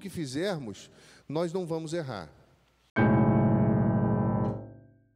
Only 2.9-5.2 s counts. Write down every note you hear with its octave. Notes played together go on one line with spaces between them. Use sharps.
F#1 B1 A2 G#3 G6 C#7